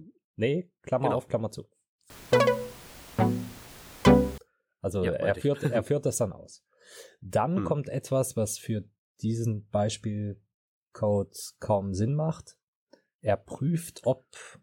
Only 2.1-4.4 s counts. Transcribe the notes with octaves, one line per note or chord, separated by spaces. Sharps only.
B2 A3 B4
C#5
B4
A2 F#3 B3
C#2 C#3 G3 B3 B4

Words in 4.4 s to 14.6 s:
Also ja, er führt, er führt das dann aus. Dann hm. kommt etwas, was für diesen Beispielcode kaum Sinn macht. Er prüft, ob